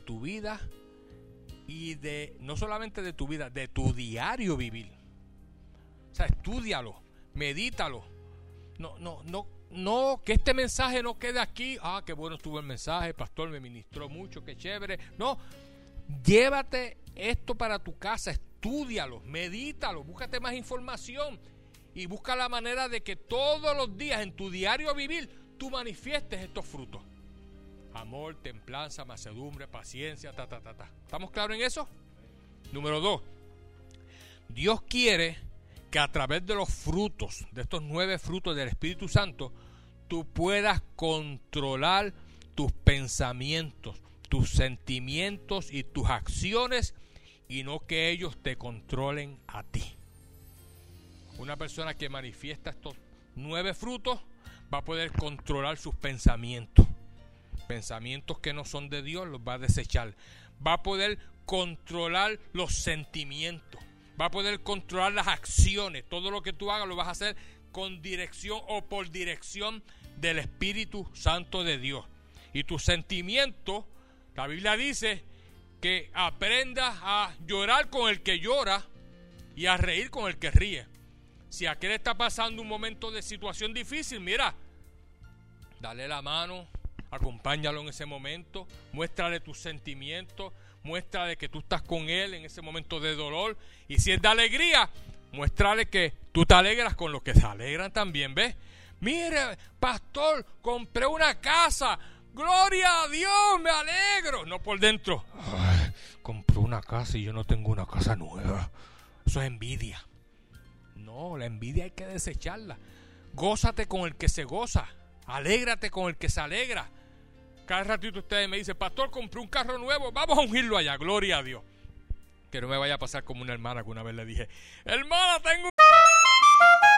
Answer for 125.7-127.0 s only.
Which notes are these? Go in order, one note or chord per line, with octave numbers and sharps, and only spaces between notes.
D#5
E5
E6
C6
D6
F5
G#5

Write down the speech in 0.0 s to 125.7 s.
tu vida y de no solamente de tu vida, de tu diario vivir. O sea, estudialo, medítalo. No, no, no, no, que este mensaje no quede aquí. Ah, qué bueno estuvo el mensaje, pastor me ministró mucho, qué chévere. No, llévate esto para tu casa, Estúdialo, medítalo, búscate más información y busca la manera de que todos los días en tu diario vivir tú manifiestes estos frutos. Amor, templanza, macedumbre, paciencia, ta, ta, ta, ta. ¿Estamos claros en eso? Número dos, Dios quiere que a través de los frutos, de estos nueve frutos del Espíritu Santo, tú puedas controlar tus pensamientos, tus sentimientos y tus acciones y no que ellos te controlen a ti. Una persona que manifiesta estos nueve frutos va a poder controlar sus pensamientos. Pensamientos que no son de Dios los va a desechar. Va a poder controlar los sentimientos. Va a poder controlar las acciones. Todo lo que tú hagas lo vas a hacer con dirección o por dirección del Espíritu Santo de Dios. Y tus sentimientos, la Biblia dice que aprendas a llorar con el que llora y a reír con el que ríe. Si aquel está pasando un momento de situación difícil, mira, dale la mano, acompáñalo en ese momento, muéstrale tus sentimientos, muéstrale que tú estás con él en ese momento de dolor. Y si es de alegría, muéstrale que tú te alegras con los que se alegran también, ¿ves? Mire, pastor, compré una casa. Gloria a Dios, me alegro. No por dentro. Compré una casa y yo no tengo una casa nueva. Eso es envidia. No, la envidia hay que desecharla. Gózate con el que se goza. Alégrate con el que se alegra. Cada ratito ustedes me dicen, pastor, compré un carro nuevo, vamos a ungirlo allá, gloria a Dios. Que no me vaya a pasar como una hermana que una vez le dije, hermana, tengo